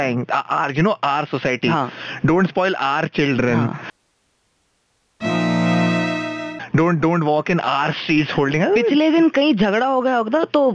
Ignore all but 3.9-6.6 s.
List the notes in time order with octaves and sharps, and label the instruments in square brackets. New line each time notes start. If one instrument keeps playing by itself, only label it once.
[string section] A#2 F3 [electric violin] D#4 E5